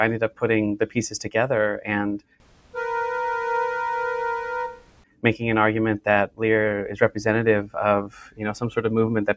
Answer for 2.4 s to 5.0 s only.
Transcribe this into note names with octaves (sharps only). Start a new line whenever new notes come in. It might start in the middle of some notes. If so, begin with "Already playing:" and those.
A#4 B4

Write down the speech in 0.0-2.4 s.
I ended up putting the pieces together and